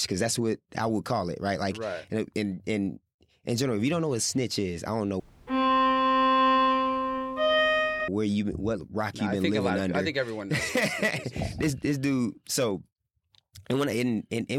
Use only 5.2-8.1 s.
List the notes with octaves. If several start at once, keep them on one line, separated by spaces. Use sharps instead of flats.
C4
D#5